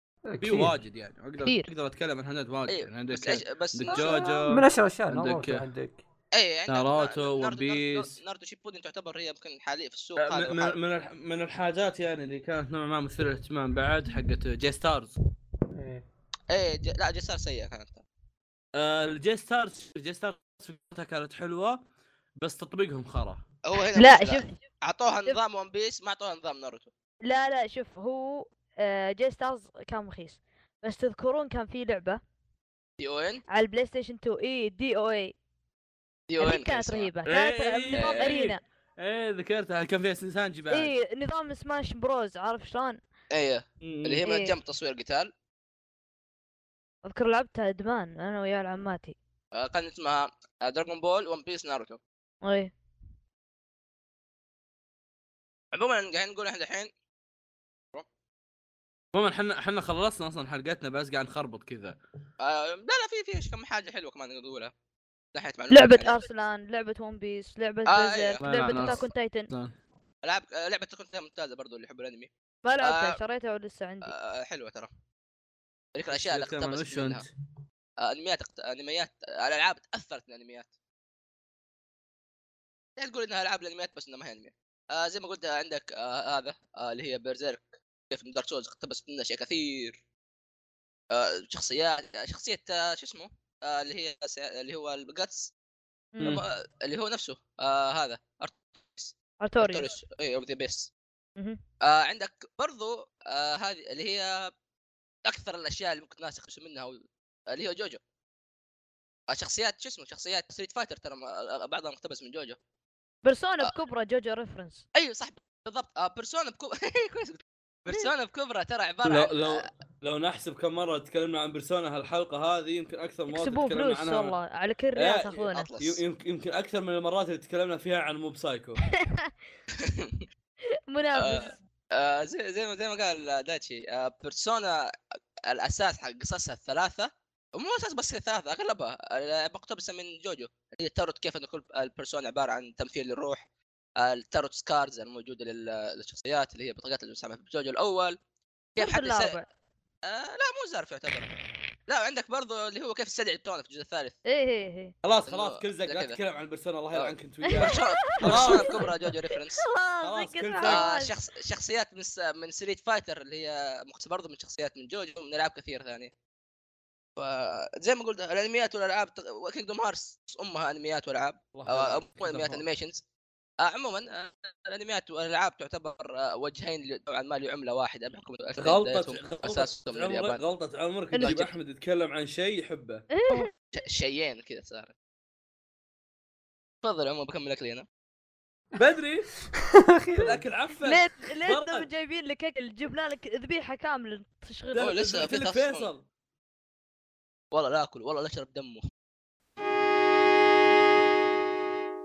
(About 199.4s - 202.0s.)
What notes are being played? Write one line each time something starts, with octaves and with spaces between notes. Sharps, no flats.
D#4 F#4 G#4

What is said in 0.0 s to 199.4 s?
في. واجد يعني أقدر كثير. أقدر أتكلم عن هنات واجد اي يعني عندك بس بس عندك JoJo من أشهر الاشياء عندك- ناروتو عندك اي عندك ناروتو، ناروتو- One Piece. ناروتو Shippuden تعتبر هي يمكن حاليا في السوق آه، من من من الح- من الحاجات يعني اللي كانت نوعا ما مثيرة للاهتمام بعد حقت جي ستارز إيه. إيه ج... لا J-Stars سيئة كانت آه، ال J-Stars J-Stars فكرتها كانت حلوة بس تطبيقهم خرا هو هنا لا. شوف أعطوها. نظام ون بيس ما أعطوها نظام ناروتو لا لا شوف هو جي ستارز كان رخيص. بس تذكرون كان في لعبة دي أو ان على البلاي ستيشن 2 اي دي أو اي دي أو ان كانت رهيبة. إيه، كانت إيه، نظام إيه. أرينا. إيه ذكرتها. كان فيها سانجي بعد. اي نظام سماش بروز عارف شلون؟ إيه. اللي هي من إيه. جنب تصوير قتال. أذكر لعبتها إدمان أنا ويا عماتي آه، كان اسمها Dragon Ball One Piece ناروتو اي عموما قاعدين نقول إحنا الحين عموما إحنا إحنا خلصنا أصلا حلقتنا بس قاعد نخربط كذا. آه، لا لا في في كم حاجة حلوة كمان نقولها ناحيه معلومات لعبة يعني. أرسلان لعبة One Piece لعبة آه، لا، لا، لعبة ناس. Attack on Titan ألعاب آه، لعبة كنت ممتازة برضو اللي يحبوا الأنمي. ما لعبتها آه. شريتها ولسه عندي. آه، حلوة ترى. تلك الأشياء اللي اقتبست وش منها. انت؟ آه، أنميات أقت- أنميات آه، الألعاب تأثرت من الأنميات. يعني تقول إنها ألعاب الأنميات بس إنها ما هي أنميات. آه زي ما قلت آه، عندك آه هذا آه اللي هي Berserk كيف Dark Souls اقتبست منها اشياء كثير. آه شخصيات آه، شخصية آه شو اسمه؟ آه اللي هي اللي هو ال Guts. آه، اللي هو نفسه آه هذا Artorias ارتوريوس اي اوف ذا بيس. آه عندك برضو آه هذه اللي هي أكثر الأشياء اللي ممكن الناس يخشوا منها و- اللي هو جوجو. آه شخصيات شو اسمه؟ شخصيات ستريت فايتر ترى بعضها مقتبس من جوجو. بيرسونا آه. بكبرى جوجو ريفرنس أيوه صح بالضبط. آه بيرسونا بكبرى كويس. بيرسونا بكبرى ترى عبارة لو عن لو آه، لو نحسب كم مرة تكلمنا عن بيرسونا هالحلقة هذه يمكن أكثر مرات يكسبوا تكلمنا فلوس عنها والله على كل إيه، ريال تاخذونه يمكن يمكن أكثر من المرات اللي تكلمنا فيها عن موب سايكو. منافس. آه زي زي ما زي ما قال داتشي آه بيرسونا الأساس حق قصصها الثلاثة. مو أساس بس الثلاثة أغلبها. آه، مقتبسه من جوجو. هي التاروت كيف انه كل البيرسونا عبارة عن تمثيل للروح آه، التاروت سكارز الموجودة لل- للشخصيات اللي هي بطاقات اللي مسامحه في جوجو الأول كيف حد يس... الاربع آه لا مو زارف يعتبر. لا عندك برضو اللي هو كيف يستدعي التون في الجزء الثالث. إيه إيه إيه. خلاص إنه خلاص كل زق لا. تتكلم عن بيرسونا الله آه. يلعنك انت وياه بيرسونا الكبرى جوجو ريفرنس خلاص خلاص، كل آه معلومات. شخص شخصيات من س... من ستريت فايتر اللي هي برضه من شخصيات من جوجو من ألعاب كثير ثانية. فزي ما قلت الأنميات والألعاب كينجدوم هارس أمها أنميات والعاب آه،. مو أنميات انيميشنز آه عموما آه، الأنميات والألعاب تعتبر آه، وجهين نوعا ما لعمله واحدة بحكم اساسهم من غلطة عمرك اليابان غلطة عمرك تجيب. أحمد يتكلم عن شيء يحبه. ش- شيئين كذا صار. تفضل عموما بكمل لك لي أنا. بدري! الاكل عفن ليه ليه جايبين لك أكل؟ جبنا لك ذبيحة كاملة. هو تشغيل لسه في. فيصل. والله لا أكل والله لا أشرب دمه.